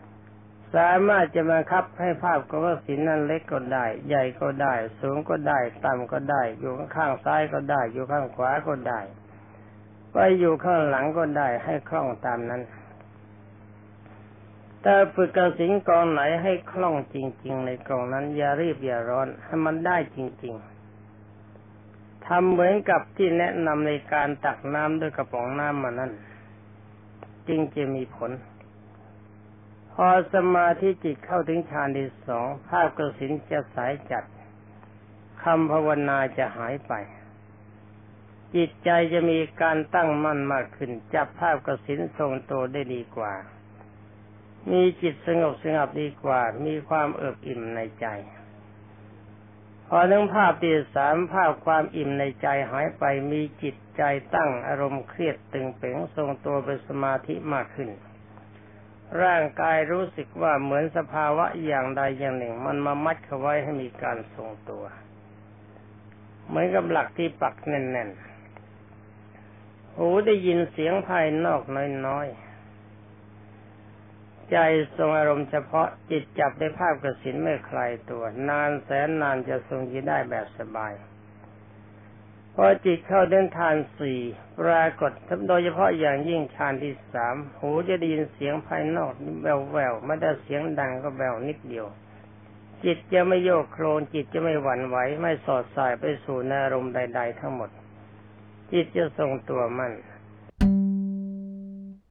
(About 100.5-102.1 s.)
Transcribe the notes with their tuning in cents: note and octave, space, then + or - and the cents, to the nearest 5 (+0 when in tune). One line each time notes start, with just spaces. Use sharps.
G3 -5